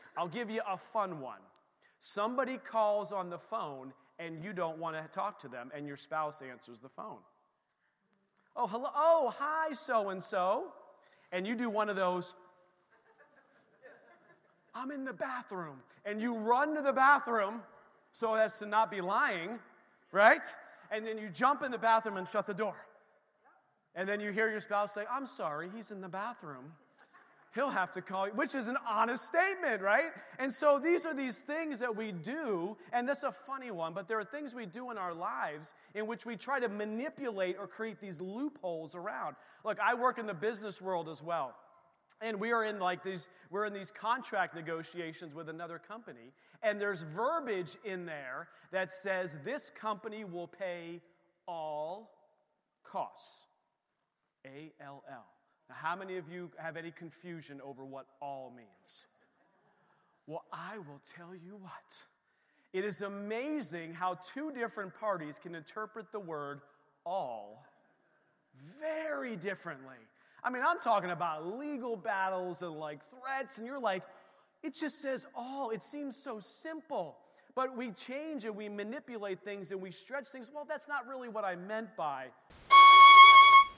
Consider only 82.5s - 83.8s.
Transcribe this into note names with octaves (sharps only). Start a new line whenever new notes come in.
C#6